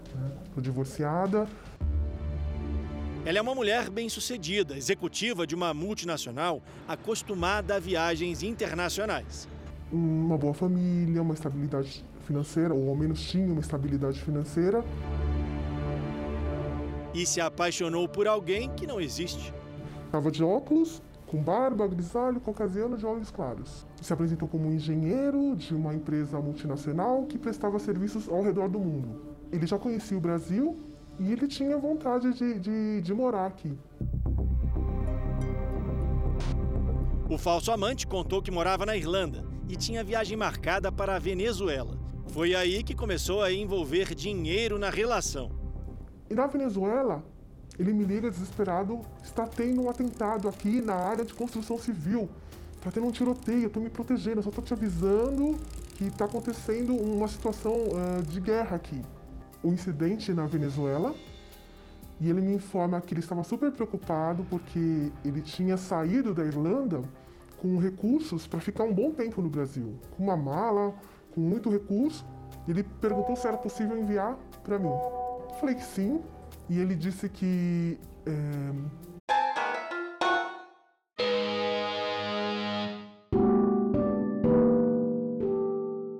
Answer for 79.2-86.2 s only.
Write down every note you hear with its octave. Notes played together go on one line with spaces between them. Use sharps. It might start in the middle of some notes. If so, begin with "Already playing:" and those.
C4 G#5 A5
D#3 G#3 A#3 B3
E5
F4
D#3 A3 F4 F#4
G#2 G#3 B4 D#5
G#3 A#3 C4 E4 F#4 G4
G#3 B3 D4 D5
E3 A#3 D#4 G4 B4
G4 A4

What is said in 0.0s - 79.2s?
Estou né? divorciada, ela é uma mulher bem-sucedida, executiva de uma multinacional, acostumada a viagens internacionais. Uma boa família, uma estabilidade financeira, ou ao menos tinha uma estabilidade financeira. E se apaixonou por alguém que não existe. Estava de óculos, com barba, grisalho, caucasiano de olhos claros. Se apresentou como um engenheiro de uma empresa multinacional que prestava serviços ao redor do mundo. Ele já conhecia o Brasil e ele tinha vontade de, de, de morar aqui. O falso amante contou que morava na Irlanda e tinha viagem marcada para a Venezuela. Foi aí que começou a envolver dinheiro na relação. E na Venezuela, ele me liga desesperado: está tendo um atentado aqui na área de construção civil. Está tendo um tiroteio, eu estou me protegendo, eu só estou te avisando que está acontecendo uma situação uh, de guerra aqui o incidente na Venezuela e ele me informa que ele estava super preocupado porque ele tinha saído da Irlanda com recursos para ficar um bom tempo no Brasil, com uma mala, com muito recurso. Ele perguntou se era possível enviar para mim. Eu falei que sim, e ele disse que é,